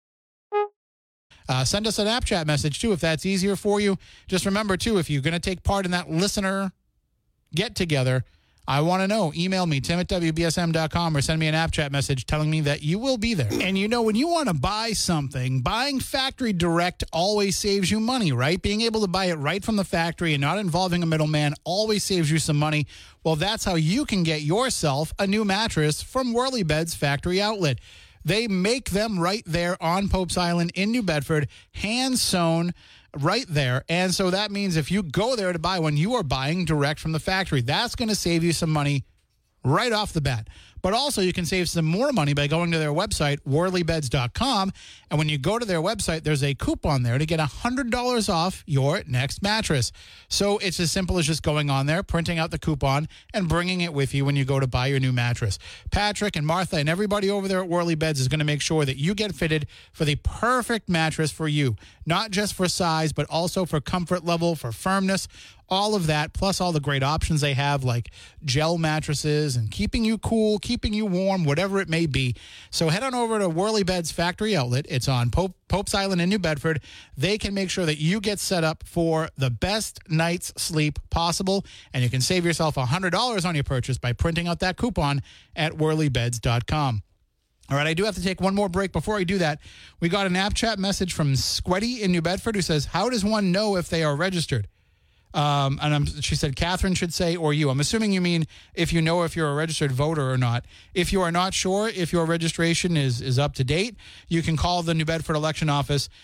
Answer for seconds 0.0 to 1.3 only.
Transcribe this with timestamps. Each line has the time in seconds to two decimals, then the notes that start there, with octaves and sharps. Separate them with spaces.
0.53 G#4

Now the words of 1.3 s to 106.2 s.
Uh, send us an app chat message, too, if that's easier for you. Just remember, too, if you're going to take part in that listener get together, I want to know. Email me, tim at WBSM.com, or send me an app chat message telling me that you will be there. And you know, when you want to buy something, buying factory direct always saves you money, right? Being able to buy it right from the factory and not involving a middleman always saves you some money. Well, that's how you can get yourself a new mattress from Worley Beds Factory Outlet. They make them right there on Pope's Island in New Bedford, hand sewn right there. And so that means if you go there to buy one, you are buying direct from the factory. That's going to save you some money right off the bat. But also, you can save some more money by going to their website, worleybeds.com. And when you go to their website, there's a coupon there to get $100 off your next mattress. So it's as simple as just going on there, printing out the coupon, and bringing it with you when you go to buy your new mattress. Patrick and Martha and everybody over there at Worley Beds is going to make sure that you get fitted for the perfect mattress for you, not just for size, but also for comfort level, for firmness all of that, plus all the great options they have, like gel mattresses and keeping you cool, keeping you warm, whatever it may be. So head on over to Worley Beds Factory Outlet. It's on Pope, Pope's Island in New Bedford. They can make sure that you get set up for the best night's sleep possible, and you can save yourself $100 on your purchase by printing out that coupon at worleybeds.com. All right, I do have to take one more break. Before I do that, we got an app chat message from Squetty in New Bedford who says, How does one know if they are registered? Um, and I'm, she said, Catherine should say, or you. I'm assuming you mean if you know if you're a registered voter or not. If you are not sure if your registration is, is up to date, you can call the New Bedford election office.